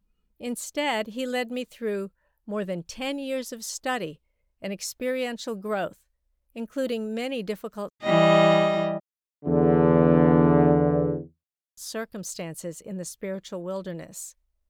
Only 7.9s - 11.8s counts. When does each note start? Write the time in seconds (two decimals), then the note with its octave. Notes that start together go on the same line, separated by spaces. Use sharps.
8.03 E3 G3 D#5
9.46 E2 D3